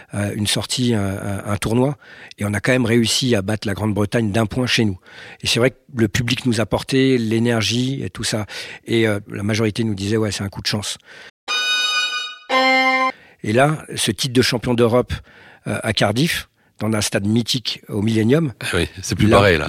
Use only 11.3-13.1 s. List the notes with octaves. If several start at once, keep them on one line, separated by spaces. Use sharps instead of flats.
D#6 F#6
C4 C6